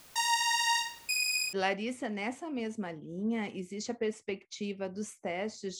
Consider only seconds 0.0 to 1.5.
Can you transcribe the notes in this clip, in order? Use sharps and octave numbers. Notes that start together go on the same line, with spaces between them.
A#5
D#7